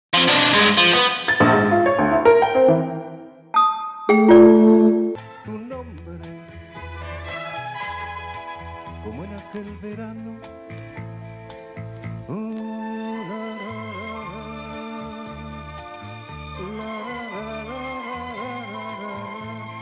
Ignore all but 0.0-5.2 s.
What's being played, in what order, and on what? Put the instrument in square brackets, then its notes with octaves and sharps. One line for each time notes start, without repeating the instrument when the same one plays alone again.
[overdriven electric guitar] F3 C4
B2 D4
G2 G#3
F3
B3
[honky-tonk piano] A6
A#1
G#2
F4
C#5
D2
E4
A#4
G5
C4
E3
[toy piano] A5 D#6
[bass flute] A3 [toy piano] G#4 G5
[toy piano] F4 D5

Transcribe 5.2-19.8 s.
tu nombre como en aquel verano.